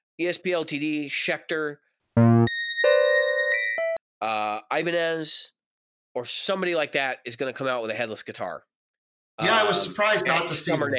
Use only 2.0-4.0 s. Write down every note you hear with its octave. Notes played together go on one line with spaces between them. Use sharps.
A#2
A#6
B4 C5 D5
B6 D7
E5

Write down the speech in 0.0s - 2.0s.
ESP Ltd, Schecter,